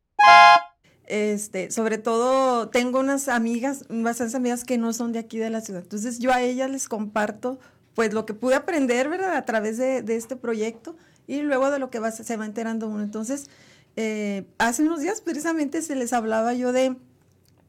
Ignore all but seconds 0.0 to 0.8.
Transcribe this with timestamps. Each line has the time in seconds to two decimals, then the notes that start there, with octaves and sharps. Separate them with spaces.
0.19 G#5
0.23 C6
0.27 F5